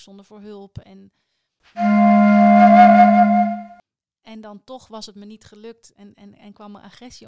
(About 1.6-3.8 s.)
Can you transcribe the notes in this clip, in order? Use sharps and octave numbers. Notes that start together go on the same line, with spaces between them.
G#3 F5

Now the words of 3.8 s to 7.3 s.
en dan toch was het me niet gelukt en, en, en kwam er agressie